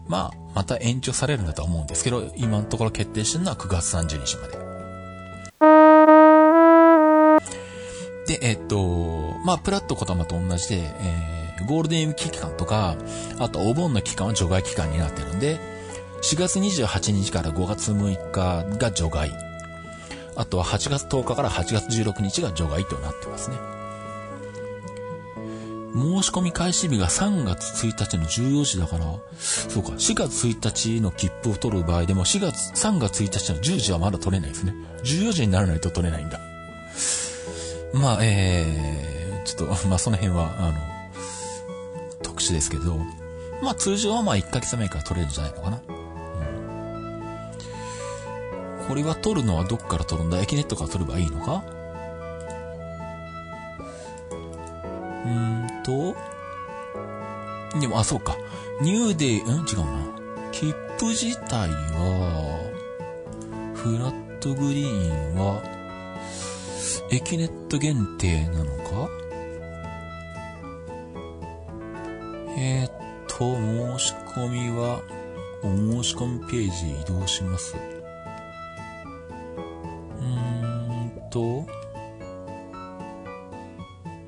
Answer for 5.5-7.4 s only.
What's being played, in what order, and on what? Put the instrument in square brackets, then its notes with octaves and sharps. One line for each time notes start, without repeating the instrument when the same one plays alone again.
[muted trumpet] D#4
D#4
E4
D#4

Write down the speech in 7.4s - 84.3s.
で、えっ、と、まあ、プラットコタマと同じで、えー、ゴールデンウィーク期間とか、あとお盆の期間は除外期間になってるんで、4月28日から5月6日が除外。あとは8月10日から8月16日が除外となってますね。申し込み開始日が3月1日の14時だから、そうか、4月1日の切符を取る場合でも、4月、3月1日の10時はまだ取れないですね。14時にならないと取れないんだ。まあ、えー、ちょっと、 まあその辺は、あの、特殊ですけど、まあ通常はまあ1ヶ月前から取れるんじゃないのかな。うん、これは取るのはどっから取るんだ？駅ネットから取ればいいのか？うんと、でも、あ、そうか。ニューデイ、ん？違うな。切符自体は、フラットグリーンは、エキネット限定なのか？えー、っと、申し込みは、お申し込みページ移動します。うーんと、